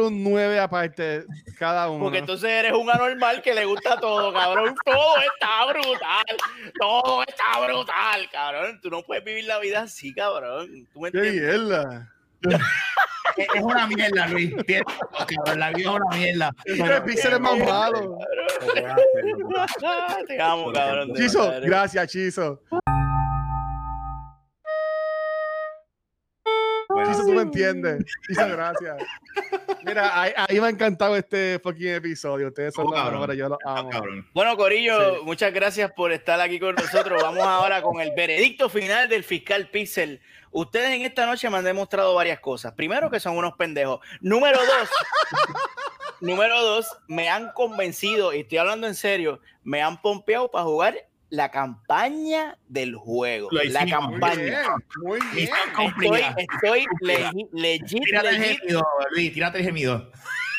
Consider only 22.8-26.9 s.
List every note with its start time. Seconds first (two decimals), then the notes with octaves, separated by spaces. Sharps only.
22.87 A1 C#3 G5 A5 D#6
24.67 D#5
26.46 A4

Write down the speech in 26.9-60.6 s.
Chizo, tú me entiendes. Chizo, gracias. Mira, ahí, ahí me ha encantado este fucking episodio. Ustedes son Oh, los cabrón. yo los amo. Cabrón. Bueno, Corillo, Sí. muchas gracias por estar aquí con nosotros. Vamos ahora con el veredicto final del fiscal Pixel. Ustedes en esta noche me han demostrado varias cosas. Primero, que son unos pendejos. Número dos, número dos, me han convencido, y estoy hablando en serio, me han pompeado para jugar la campaña del juego. Lo La hicimos, Muy campaña. bien, muy bien. Estoy, estoy legi- legit, Tírate el legit, gemido, Luis, tírate el gemido.